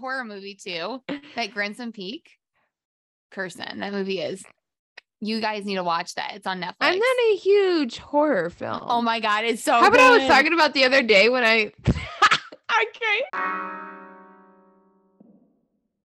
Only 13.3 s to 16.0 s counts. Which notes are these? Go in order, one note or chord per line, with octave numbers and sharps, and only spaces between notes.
F#3 G3 C#4 D#4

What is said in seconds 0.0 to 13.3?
horror movie too. That Crimson Peak. Kirsten. That movie is. You guys need to watch that. It's on Netflix. I'm not a huge horror film. Oh my god, it's so How about I was talking about the other day when I okay,